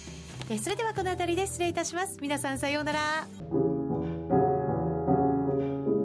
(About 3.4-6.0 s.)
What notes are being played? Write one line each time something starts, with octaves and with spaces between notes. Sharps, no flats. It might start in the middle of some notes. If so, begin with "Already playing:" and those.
Already playing: E2 C#3
C#3 E3
E2
C#3 F#3 C#4
E2
C#3 F#3 C#4
C#3
G#3 C#4 E4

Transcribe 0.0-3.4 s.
えそれではこの辺りで失礼いたします。皆さんさようなら。